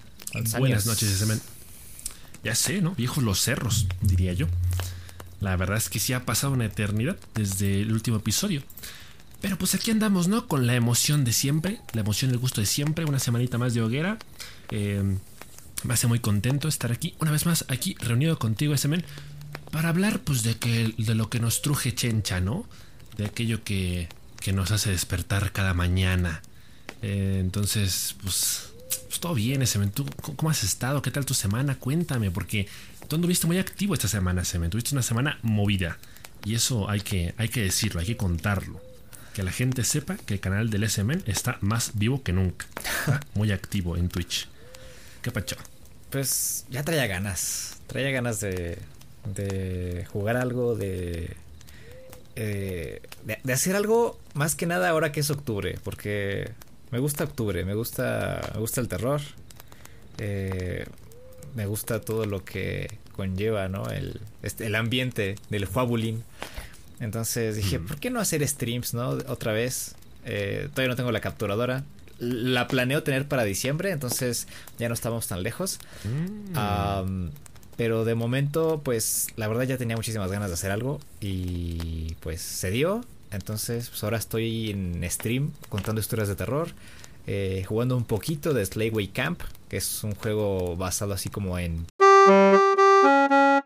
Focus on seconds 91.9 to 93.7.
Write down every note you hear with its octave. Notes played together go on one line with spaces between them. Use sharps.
G4
G3
G4
G4
C#4
C#4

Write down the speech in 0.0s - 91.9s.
Buenas noches, ese men. Ya sé, ¿no? Viejos los cerros, diría yo. La verdad es que sí ha pasado una eternidad desde el último episodio. Pero pues aquí andamos, ¿no? Con la emoción de siempre, la emoción el gusto de siempre, una semanita más de hoguera. Eh, me hace muy contento estar aquí, una vez más, aquí reunido contigo, men para hablar pues de, que, de lo que nos truje Chencha, ¿no? De aquello que, que nos hace despertar cada mañana. Eh, entonces, pues pues todo bien, Semen. ¿Tú cómo has estado? ¿Qué tal tu semana? Cuéntame, porque tú anduviste muy activo esta semana, Semen. Tuviste una semana movida. Y eso hay que, hay que decirlo, hay que contarlo. Que la gente sepa que el canal del SMN está más vivo que nunca. muy activo en Twitch. ¿Qué pacho? Pues ya traía ganas. Traía ganas de, de jugar algo, de, eh, de, de hacer algo más que nada ahora que es octubre. Porque me gusta octubre, me gusta, me gusta el terror. Eh, me gusta todo lo que conlleva, ¿no? El, este, el ambiente del Fabulín. Entonces dije, ¿por qué no hacer streams, ¿no? Otra vez. Eh, todavía no tengo la capturadora. La planeo tener para diciembre, entonces ya no estamos tan lejos. Mm. pero de momento, pues la verdad ya tenía muchísimas ganas de hacer algo y pues se dio. Entonces, pues ahora estoy en stream contando historias de terror. Eh, jugando un poquito de Slayway Camp, que es un juego basado así como en